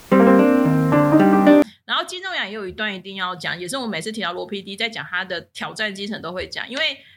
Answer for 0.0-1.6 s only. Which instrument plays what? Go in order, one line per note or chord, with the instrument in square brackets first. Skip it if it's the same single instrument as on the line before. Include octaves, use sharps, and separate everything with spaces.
[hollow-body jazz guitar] G3 [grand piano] C4
[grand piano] A#3
C4
[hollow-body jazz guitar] D4
D#2
[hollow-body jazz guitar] D3 [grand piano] D4
[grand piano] D#4
[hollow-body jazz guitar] G3
[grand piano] G4
[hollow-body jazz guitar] D4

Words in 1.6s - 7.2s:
然后金钟奖也有一段一定要讲，也是我每次提到罗 PD 在讲他的挑战精神都会讲，因为。